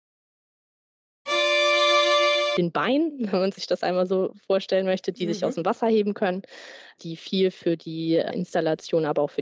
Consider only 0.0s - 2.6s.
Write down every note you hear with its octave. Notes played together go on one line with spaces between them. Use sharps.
F4 D5